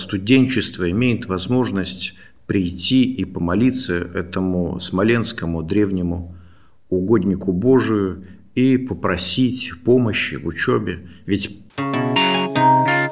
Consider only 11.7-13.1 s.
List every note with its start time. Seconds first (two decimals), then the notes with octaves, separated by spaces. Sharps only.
11.78 C#3
11.93 B2 E4
12.16 C#3 F#3 A#5
12.34 G#5
12.55 C3 D#4
12.86 C#3 F4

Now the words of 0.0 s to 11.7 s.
студенчество имеет возможность прийти и помолиться этому смоленскому древнему угоднику Божию и попросить помощи в учебе. Ведь